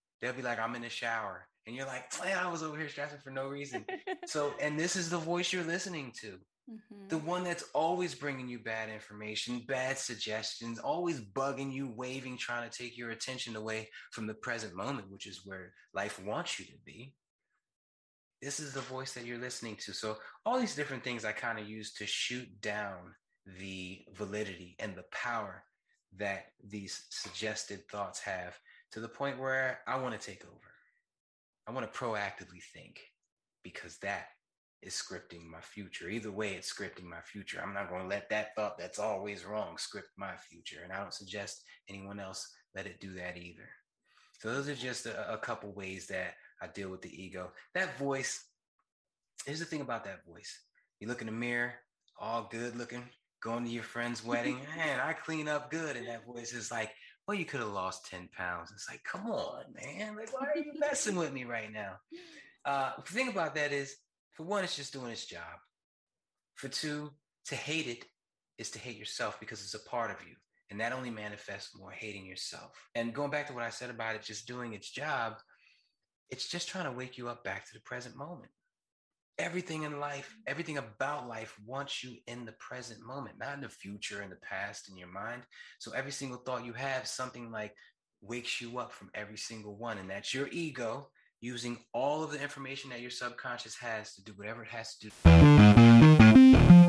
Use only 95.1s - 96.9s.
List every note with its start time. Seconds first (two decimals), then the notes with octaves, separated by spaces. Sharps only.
95.26 E2
95.42 D3
95.58 G#2
95.77 A#2
96.02 D#3
96.20 A2
96.35 C4
96.53 D#1
96.70 F3